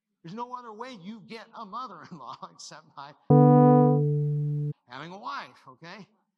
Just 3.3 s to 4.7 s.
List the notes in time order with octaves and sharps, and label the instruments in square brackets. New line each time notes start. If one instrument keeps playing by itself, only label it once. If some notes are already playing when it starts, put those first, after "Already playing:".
Already playing: [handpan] D3 [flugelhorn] B3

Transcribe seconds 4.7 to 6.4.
having a wife, okay?